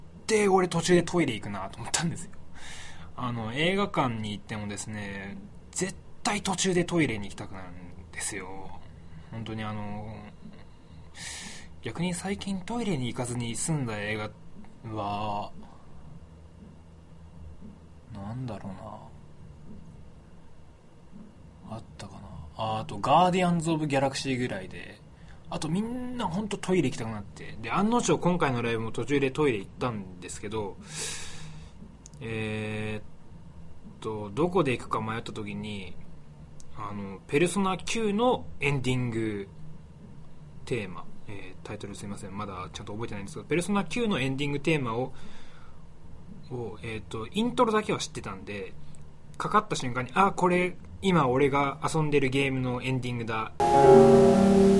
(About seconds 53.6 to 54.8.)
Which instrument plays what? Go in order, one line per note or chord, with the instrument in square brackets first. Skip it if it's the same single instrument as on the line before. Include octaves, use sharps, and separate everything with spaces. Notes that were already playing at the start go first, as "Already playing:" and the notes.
Already playing: [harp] E2 F4 G#4
C#3
E4 G4
A#3
G2
G3
G2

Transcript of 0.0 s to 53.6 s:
対俺途中でトイレ行くなと思ったんですよ。あの映画館に行ってもですね絶対途中でトイレに行きたくなるんですよ。本当にあの逆に最近トイレに行かずに済んだ映画はなんだろうな。あったかな。ああとガーディアンズ・オブ・ギャラクシーぐらいで。あとみんな本当トイレ行きたくなって。で案の定今回のライブも途中でトイレ行ったんですけどえーっとどこで行くか迷った時に あのペルソナ9のエンディング テーマ、えータイトルすいません。まだちゃんと覚えてないんですけどペルソナ9のエンディングテーマを を、えー、とイントロだけは知ってたんでかかった瞬間にあこれ今俺が遊んでるゲームのエンディングだ。